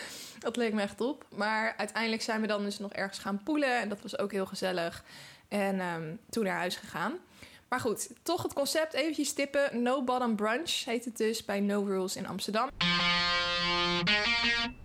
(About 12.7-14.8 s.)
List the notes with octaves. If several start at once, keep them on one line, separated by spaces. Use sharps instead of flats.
F3
F3
G#3
A#3
A#3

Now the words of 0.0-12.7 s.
dat leek me echt op. Maar uiteindelijk zijn we dan dus nog ergens gaan poelen en dat was ook heel gezellig. En um, toen naar huis gegaan. Maar goed, toch het concept eventjes tippen. No Bottom Brunch heet het dus bij No Rules in Amsterdam.